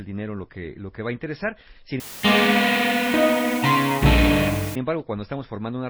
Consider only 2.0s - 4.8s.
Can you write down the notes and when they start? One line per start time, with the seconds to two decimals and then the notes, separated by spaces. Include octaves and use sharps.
2.24 G#3 A#3 B3 D6
3.14 D#4 D#5
3.64 C#3 A#5 C6 B6
4.02 A#1 G2 D3 D#4 A4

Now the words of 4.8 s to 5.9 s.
embargo, cuando estamos formando una